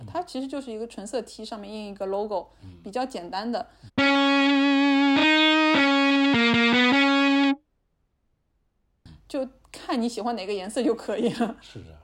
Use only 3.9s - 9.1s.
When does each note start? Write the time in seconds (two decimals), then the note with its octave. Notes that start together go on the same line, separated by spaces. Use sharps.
3.98 C#4
5.16 D#4
5.75 C#4
6.34 A#3
6.54 A#3
6.73 B3
6.93 C#4